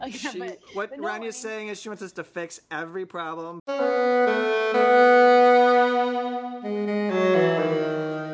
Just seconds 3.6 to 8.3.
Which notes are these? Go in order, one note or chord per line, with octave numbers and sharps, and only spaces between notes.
C#4
B3
A3
B3
G#3
G#3
F#3
E3
D#3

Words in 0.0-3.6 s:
Like, she, but, what but no, Rania is saying is she wants us to fix every problem